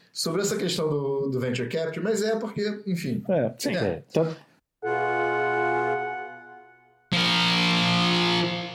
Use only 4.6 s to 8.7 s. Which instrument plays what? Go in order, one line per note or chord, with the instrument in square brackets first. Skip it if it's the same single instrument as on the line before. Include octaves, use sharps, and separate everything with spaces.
[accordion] B2 F4 [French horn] G#4 [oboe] F#5
[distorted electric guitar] F3 A#4